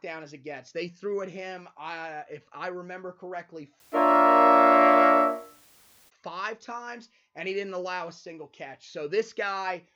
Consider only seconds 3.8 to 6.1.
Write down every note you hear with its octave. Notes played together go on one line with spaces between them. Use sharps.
A#3 D4 F4 A#4 C#5 E5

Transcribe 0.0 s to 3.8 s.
down as it gets. They threw at him, uh, if I remember correctly,